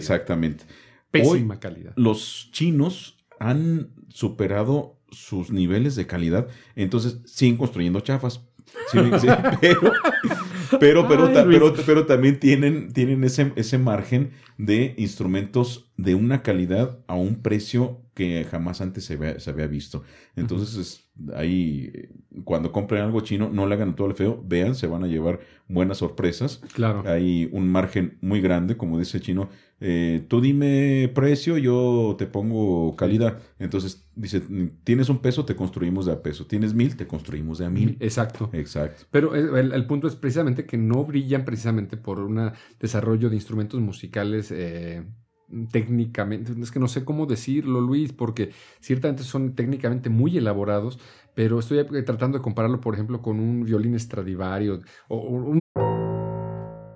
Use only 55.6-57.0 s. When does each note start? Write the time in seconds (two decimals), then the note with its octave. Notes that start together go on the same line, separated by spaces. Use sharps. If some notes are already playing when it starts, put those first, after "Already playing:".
55.76 A1 B4 A#5